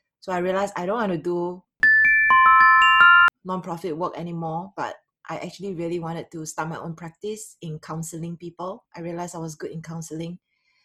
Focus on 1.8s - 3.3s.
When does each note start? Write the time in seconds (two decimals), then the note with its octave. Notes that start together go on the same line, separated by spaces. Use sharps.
1.83 A6
2.05 D7
2.30 C6
2.46 E6
2.61 A6
2.82 F7
3.00 F6